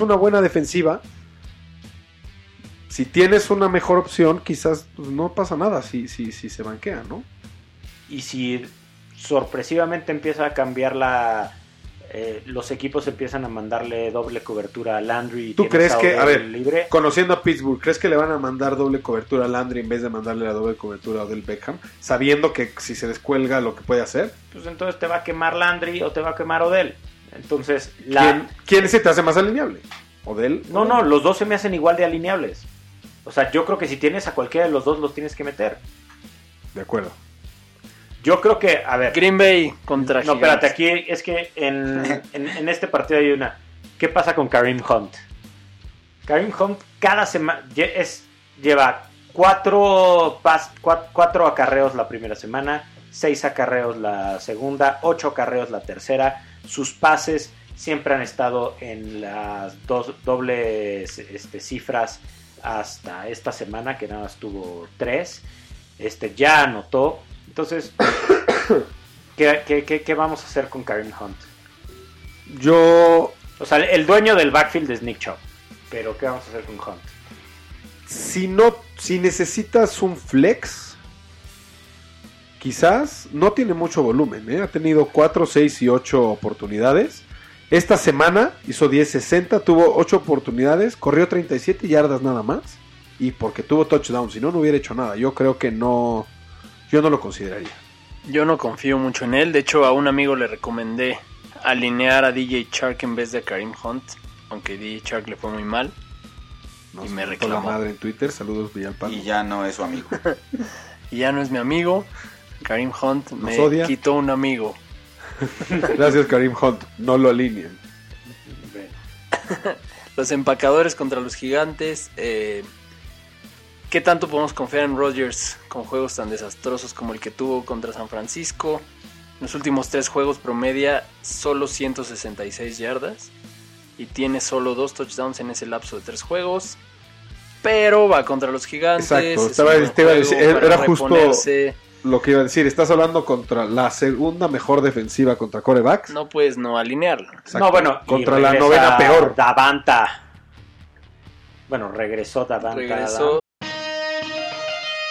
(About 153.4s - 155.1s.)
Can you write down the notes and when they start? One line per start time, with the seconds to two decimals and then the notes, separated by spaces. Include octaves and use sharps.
153.63 D#4
154.23 D#4
154.38 F5
154.53 D#5
154.68 F5
154.83 D#5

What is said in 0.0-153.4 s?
una buena defensiva. Si tienes una mejor opción, quizás pues, no pasa nada si, si, si se banquea, ¿no? Y si sorpresivamente empieza a cambiar la... eh, los equipos empiezan a mandarle doble cobertura a Landry. y ¿Tú crees que, a ver, libre, Conociendo a Pittsburgh, ¿crees que le van a mandar doble cobertura a Landry en vez de mandarle la doble cobertura a Odell Beckham? Sabiendo que si se descuelga lo que puede hacer. pues entonces te va a quemar Landry o te va a quemar Odell. Entonces, la... ¿Quién, quién se te hace más alineable? ¿Odell? No, no, los dos se me hacen igual de alineables. O sea, yo creo que si tienes a cualquiera de los dos, los tienes que meter. De acuerdo. Yo creo que, a ver... Green Bay contra No, Gigantes. espérate, aquí es que en, en- en este partido hay una. ¿Qué pasa con Karim Hunt? Karim Hunt cada semana es, lleva cuatro, pas- cua- cuatro acarreos la primera semana, seis acarreos la segunda, ocho acarreos la tercera. Sus pases siempre han estado en las dos dobles este, cifras hasta esta semana, que nada más tuvo tres. Este, ya anotó. Entonces, ¿Qué, qué, qué- qué vamos a hacer con Karim Hunt? Yo, O sea, el dueño del backfield es Nick Chubb. Pero ¿qué vamos a hacer con Hunt? si no, si necesitas un flex, quizás no tiene mucho volumen, ¿eh? Ha tenido 4, 6 y 8 oportunidades. Esta semana hizo 10, 60, tuvo 8 oportunidades, corrió 37 yardas nada más. Y porque tuvo touchdown, si no, no hubiera hecho nada. Yo creo que no, yo no lo consideraría. Yo no confío mucho en él. De hecho, a un amigo le recomendé alinear a DJ Shark en vez de a Karim Hunt. Aunque DJ Shark le fue muy mal. Nos Y me mentó la reclamó. madre en Twitter. Saludos, Villalpando. Y ya no es su amigo. Y ya no es mi amigo. Karim Hunt me odia. quitó un amigo. Gracias, Karim Hunt. No lo alineen. Los empacadores contra los gigantes. eh, ¿Qué tanto podemos confiar en Rodgers con juegos tan desastrosos como el que tuvo contra San Francisco? En los últimos tres juegos promedia solo 166 yardas. Y tiene solo dos touchdowns en ese lapso de tres juegos. Pero va contra los gigantes. Exacto, es estaba- un buen te iba a juego decir, para era justo- lo que iba a decir. Estás hablando contra la segunda mejor defensiva contra corebacks. No puedes no alinearlo. Exacto. No, bueno, contra la novena peor. Davanta. Bueno, regresó Davanta. Regresó.